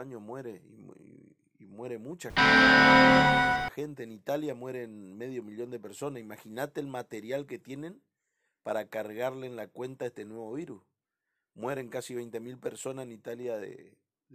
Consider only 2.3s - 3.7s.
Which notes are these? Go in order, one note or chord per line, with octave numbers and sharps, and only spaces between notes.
D2 C4 F#5 B5